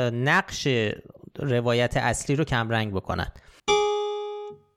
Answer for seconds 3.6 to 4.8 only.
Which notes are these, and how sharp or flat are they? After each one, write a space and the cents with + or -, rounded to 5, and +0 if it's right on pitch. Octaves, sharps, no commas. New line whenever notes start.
G#4 +0 D6 -5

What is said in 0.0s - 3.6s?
نقش روایت اصلی رو کمرنگ بکنن.